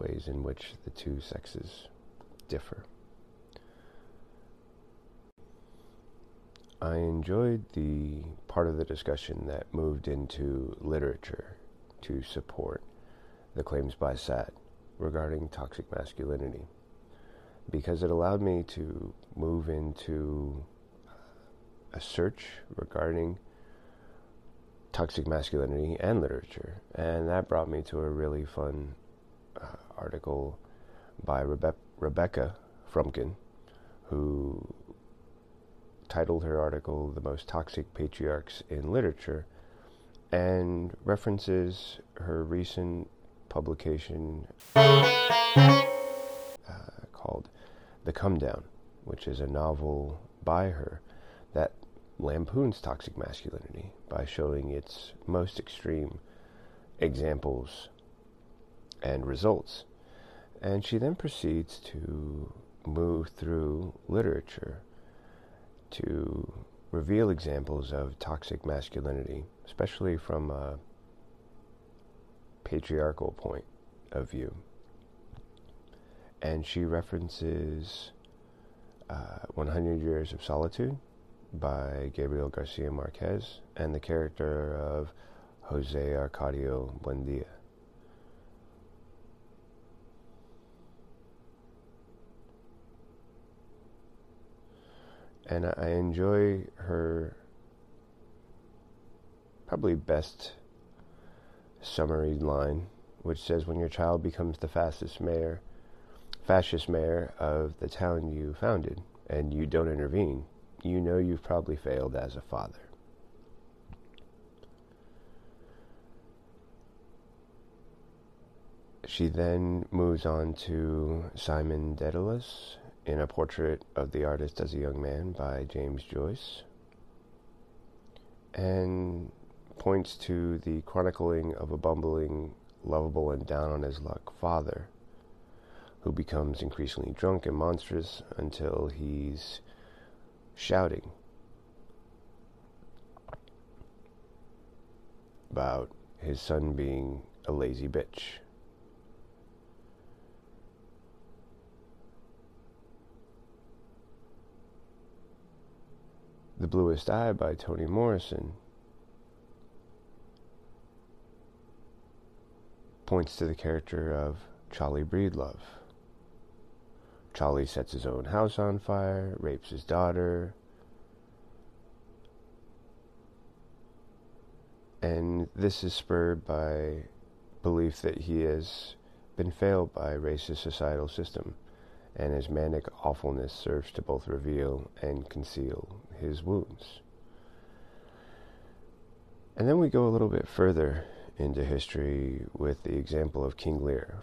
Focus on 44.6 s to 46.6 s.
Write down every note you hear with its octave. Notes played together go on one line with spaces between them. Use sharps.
C#3 A3
B3
A#3
C#3 C4
C#4